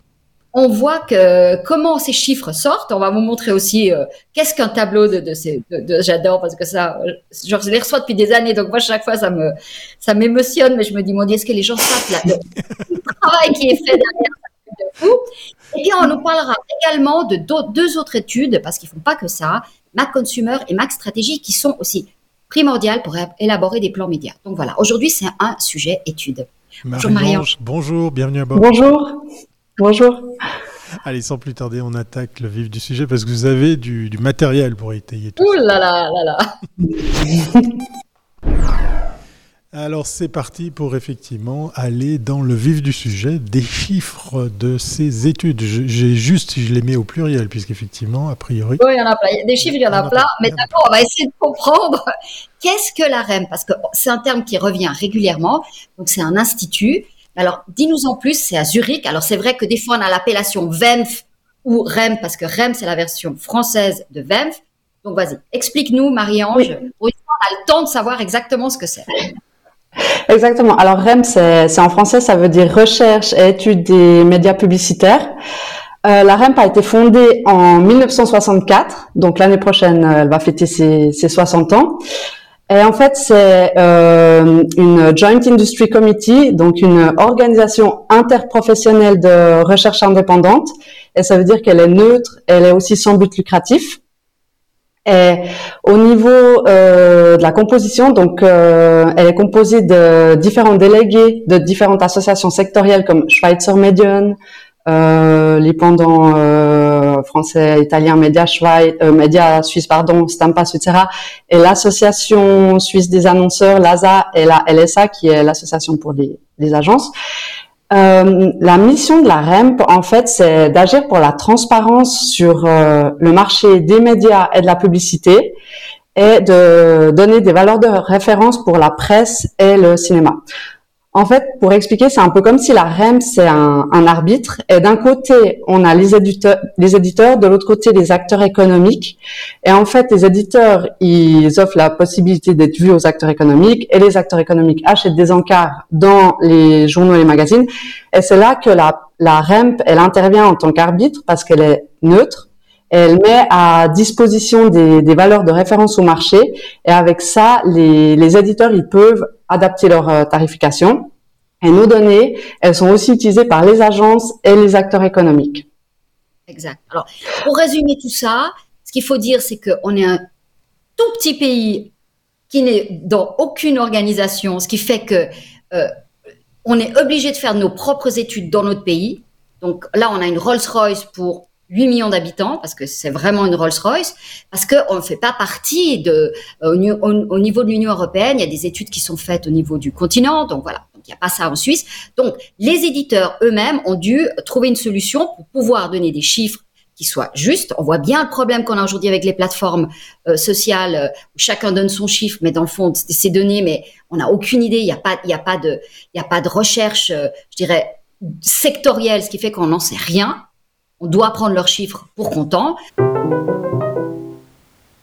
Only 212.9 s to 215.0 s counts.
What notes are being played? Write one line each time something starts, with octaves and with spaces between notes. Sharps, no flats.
C3 G4
A4
D#3
B4
F#3 B4
C5
C3
D#5
E3 B4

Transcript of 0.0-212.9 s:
on voit que comment ces chiffres sortent. On va vous montrer aussi euh, qu'est-ce qu'un tableau de, de ces. De, J'adore parce que ça, je les reçois depuis des années, donc moi chaque fois ça me ça m'émotionne, mais je me dis mon Dieu, est-ce que les gens savent là, le travail qui est fait derrière Et puis on nous parlera également de deux autres études parce qu'ils font pas que ça, Mac Consumer et Mac Stratégie, qui sont aussi primordiales pour élaborer des plans médias. Donc voilà, aujourd'hui c'est un sujet étude. Bonjour Marianne. Bonjour, bienvenue à bord. Bonjour. Bonjour. Allez, sans plus tarder, on attaque le vif du sujet parce que vous avez du, matériel pour étayer tout Ouh là là là là Alors c'est parti pour effectivement aller dans le vif du sujet, des chiffres de ces études. J'ai juste, je les mets au pluriel, puisqu'effectivement, a priori... Oui, il y en a plein. Des chiffres, il y en a, plein. Mais d'abord, on va essayer de comprendre qu'est-ce que la REM, parce que c'est un terme qui revient régulièrement. Donc c'est un institut alors, dis-nous en plus, c'est à Zurich. Alors, c'est vrai que des fois, on a l'appellation VEMF ou REM, parce que REM, c'est la version française de VEMF. Donc, vas-y, explique-nous, Marie-Ange. On a le temps de savoir exactement ce que c'est. Exactement. Alors, REM, c'est en français, ça veut dire Recherche et étude des médias publicitaires. Euh, la REMP a été fondée en 1964, donc l'année prochaine, elle va fêter ses, ses 60 ans. Et en fait, c'est euh, une Joint Industry Committee, donc une organisation interprofessionnelle de recherche indépendante. Et ça veut dire qu'elle est neutre, elle est aussi sans but lucratif. Et au niveau euh, de la composition, donc euh, elle est composée de différents délégués de différentes associations sectorielles comme Schweizer Medien, euh, les pendants euh, français, italiens, médias Schweiz, euh, médias suisses, pardon, Stampas, etc. Et l'association suisse des annonceurs, l'ASA, et la LSA, qui est l'association pour les, les agences. Euh, la mission de la REMP, en fait, c'est d'agir pour la transparence sur euh, le marché des médias et de la publicité et de donner des valeurs de référence pour la presse et le cinéma. En fait, pour expliquer, c'est un peu comme si la REM, c'est un, un, arbitre. Et d'un côté, on a les éditeurs, les éditeurs, de l'autre côté, les acteurs économiques. Et en fait, les éditeurs, ils offrent la possibilité d'être vus aux acteurs économiques. Et les acteurs économiques achètent des encarts dans les journaux et les magazines. Et c'est là que la, la REMP, elle intervient en tant qu'arbitre parce qu'elle est neutre. Elle met à disposition des, valeurs de référence au marché et avec ça, les, les éditeurs, ils peuvent adapter leur euh, tarification. Et nos données, elles sont aussi utilisées par les agences et les acteurs économiques. Exact. Alors, pour résumer tout ça, ce qu'il faut dire, c'est qu'on est un tout petit pays qui n'est dans aucune organisation, ce qui fait que euh, on est obligé de faire nos propres études dans notre pays. Donc là, on a une Rolls-Royce pour 8 millions d'habitants, parce que c'est vraiment une Rolls-Royce, parce qu'on ne fait pas partie de, euh, au, niveau de l'Union européenne, il y a des études qui sont faites au niveau du continent, donc voilà, il n'y a pas ça en Suisse. Donc les éditeurs eux-mêmes ont dû trouver une solution pour pouvoir donner des chiffres qui soient justes. On voit bien le problème qu'on a aujourd'hui avec les plateformes euh, sociales euh, où chacun donne son chiffre, mais dans le fond, c'est données, mais on n'a aucune idée. Il n'y a pas, a pas de, a pas de recherche, je dirais sectorielle, ce qui fait qu'on n'en sait rien on doit prendre leurs chiffres pour comptant.